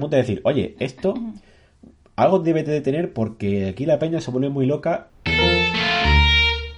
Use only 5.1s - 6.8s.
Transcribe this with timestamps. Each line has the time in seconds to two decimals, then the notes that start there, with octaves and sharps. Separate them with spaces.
5.27 E2 A4
5.39 F3 A#4
5.75 A3 F4
6.04 D2 A#4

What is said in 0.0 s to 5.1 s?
punto de decir, oye, esto algo debe de tener porque aquí la peña se vuelve muy loca